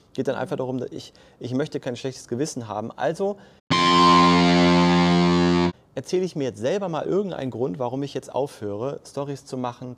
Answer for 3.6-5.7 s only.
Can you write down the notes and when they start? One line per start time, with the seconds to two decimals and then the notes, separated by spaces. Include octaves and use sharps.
3.71 F2 C6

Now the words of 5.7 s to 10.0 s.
erzähle ich mir jetzt selber mal irgendeinen Grund, warum ich jetzt aufhöre, Stories zu machen,